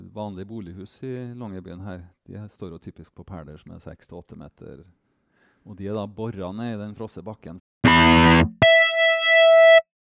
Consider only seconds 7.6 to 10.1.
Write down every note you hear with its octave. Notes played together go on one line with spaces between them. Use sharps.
E2 B5
E5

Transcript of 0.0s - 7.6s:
vanlige bolighus i Longyearbyen her. De står jo typisk på perler som er 6-8 meter. Og de er da bora ned i den frosne bakken.